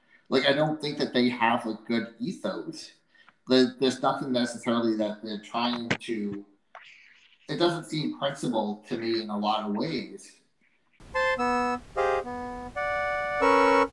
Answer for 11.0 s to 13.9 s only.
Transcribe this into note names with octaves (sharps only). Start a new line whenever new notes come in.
C5 A5 C6
B3 E6
G4 G#4 C5 D#5 F5
B3
D5 F#5
C#4 A#4 B4 C#6 E6